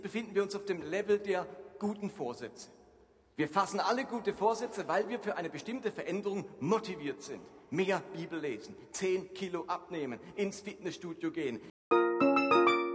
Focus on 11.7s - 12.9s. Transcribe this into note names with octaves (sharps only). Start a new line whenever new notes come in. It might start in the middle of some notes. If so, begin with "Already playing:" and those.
F4 A#4 D#6
C#4 E6
E6
F4 A#4 D#6
D6